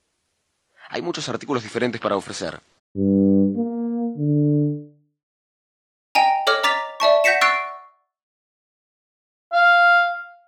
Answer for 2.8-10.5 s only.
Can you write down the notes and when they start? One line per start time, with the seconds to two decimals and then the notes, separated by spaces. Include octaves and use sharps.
2.96 G2
3.56 A#3
4.17 D3
6.15 D#5 G5 G#5 A#5
6.47 A4 C#5 D#5 D6 F6
6.63 D#5 A#5 D6 A6 B6 F7
7.00 D5 E5 A5 C#6
7.24 F#5 G6 A#6 B6 C#7 E7
7.41 C#6 E6 F#6 A6 C7 D7
9.53 F5